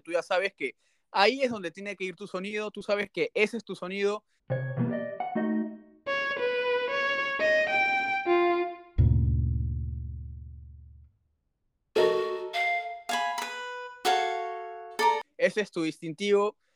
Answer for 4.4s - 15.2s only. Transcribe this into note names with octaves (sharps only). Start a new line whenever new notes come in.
C3 C#5
B2 E3 G3 G#3 A#3 B3
G4 D5 D#5
F#5
A3 D#4 F#4 D#5
C#5
B4
C#5
D#5
G5
F4
D2 G2 A#2 C#3
F#4 A4 A#4 D#5
F5
F5 G#5 B5
B4 B5
F#4 A4 C#5 F5
A4 D5 A#5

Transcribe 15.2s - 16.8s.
ese es tu distintivo,